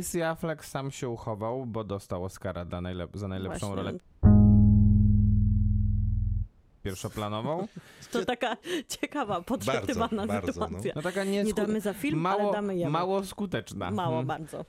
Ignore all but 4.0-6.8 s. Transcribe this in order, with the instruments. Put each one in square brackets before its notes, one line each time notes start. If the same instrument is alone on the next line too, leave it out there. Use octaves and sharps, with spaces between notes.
[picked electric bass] E1 G#2 G#3